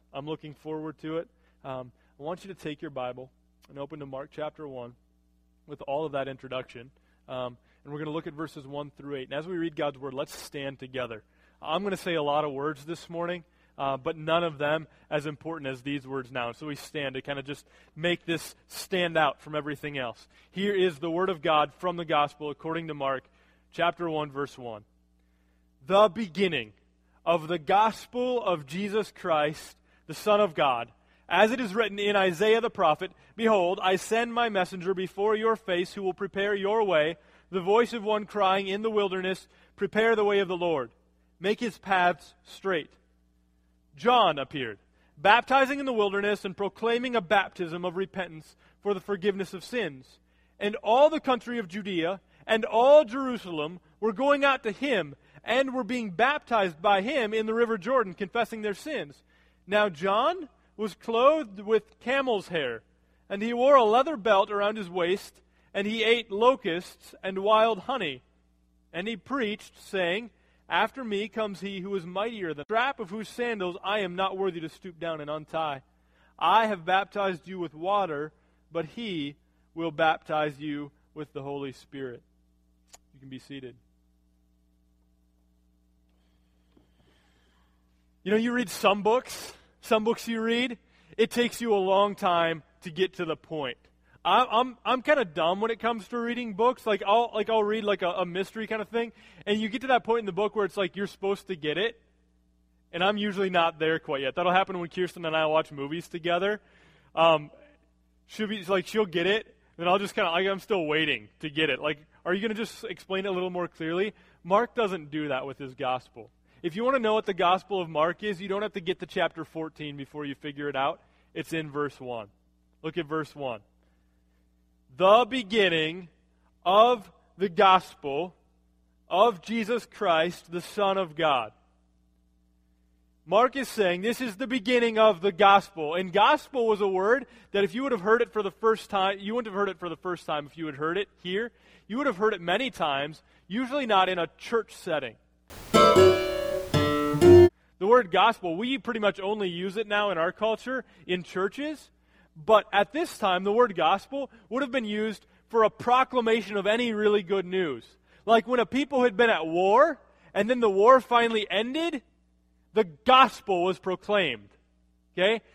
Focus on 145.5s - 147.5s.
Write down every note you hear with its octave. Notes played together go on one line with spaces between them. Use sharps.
E4 A4 B4 C5 D5
F#4 C#5 D5
D3
F#2 F4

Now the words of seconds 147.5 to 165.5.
The word gospel, we pretty much only use it now in our culture in churches. But at this time, the word gospel would have been used for a proclamation of any really good news. Like when a people had been at war, and then the war finally ended, the gospel was proclaimed. Okay?